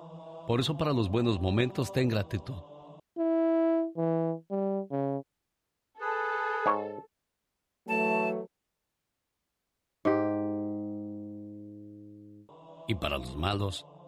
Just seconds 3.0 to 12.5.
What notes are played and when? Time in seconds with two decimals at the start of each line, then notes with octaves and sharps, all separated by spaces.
3.18 E4
3.97 E3
4.51 G3
4.91 C#3
6.01 G#4 A4 B4
6.66 G#2 C#5
7.88 E3 F#3 A3 A5
10.05 G#2 G4